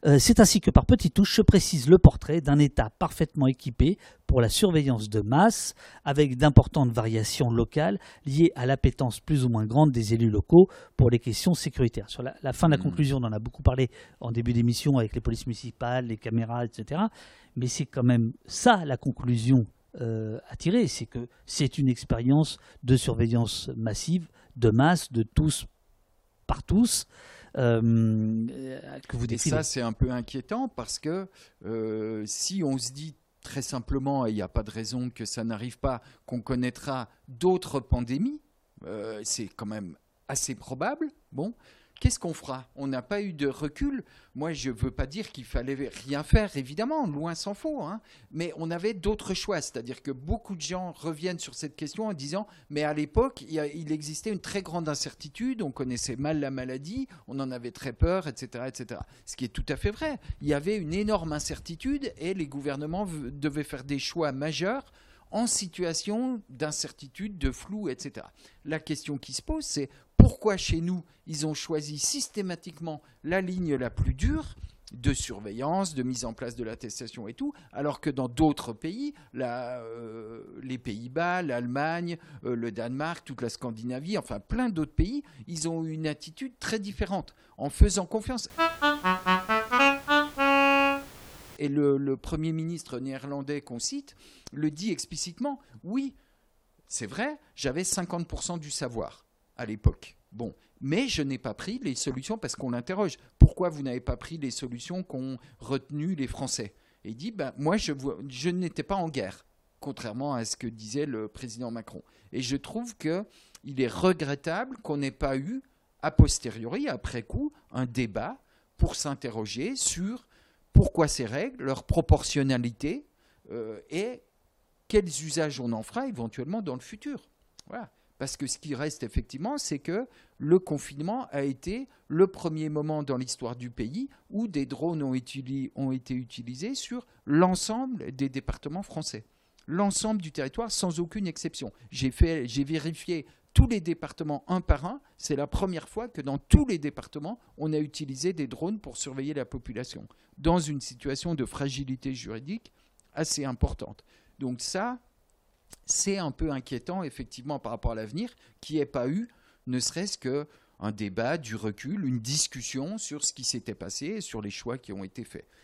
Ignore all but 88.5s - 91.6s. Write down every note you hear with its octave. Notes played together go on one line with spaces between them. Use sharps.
E4
D4
F#3
F#3
A3
B3
C#4
D4
C#4